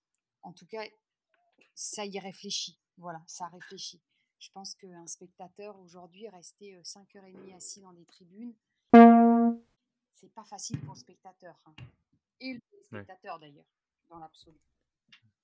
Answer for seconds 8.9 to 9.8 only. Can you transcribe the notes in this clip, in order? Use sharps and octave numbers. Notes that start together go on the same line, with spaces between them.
A#3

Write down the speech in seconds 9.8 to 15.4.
c'est pas facile pour le spectateur. Hein et le spectateur d'ailleurs, dans l'absolu.